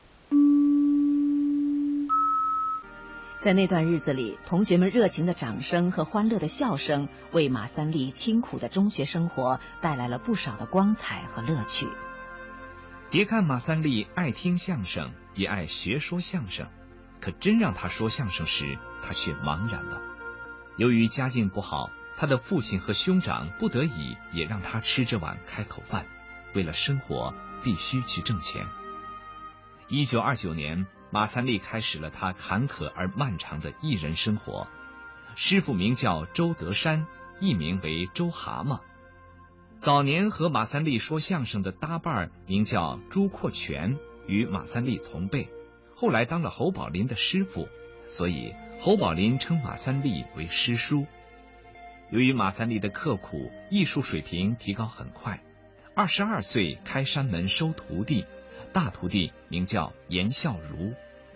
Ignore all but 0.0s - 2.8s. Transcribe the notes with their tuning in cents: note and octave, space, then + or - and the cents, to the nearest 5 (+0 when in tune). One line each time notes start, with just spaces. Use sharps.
D4 -30
E6 -30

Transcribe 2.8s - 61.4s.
在那段日子里，同学们热情的掌声和欢乐的笑声，为马三立清苦的中学生活带来了不少的光彩和乐趣。别看马三立爱听相声，也爱学说相声，可真让他说相声时，他却茫然了。由于家境不好，他的父亲和兄长不得已也让他吃这碗开口饭。为了生活，必须去挣钱。一九二九年，马三立开始了他坎坷而漫长的艺人生活。师傅名叫周德山，艺名为周蛤蟆。早年和马三立说相声的搭伴名叫朱阔全，与马三立同辈，后来当了侯宝林的师傅，所以侯宝林称马三立为师叔。由于马三立的刻苦，艺术水平提高很快，二十二岁开山门收徒弟，大徒弟名叫严孝如。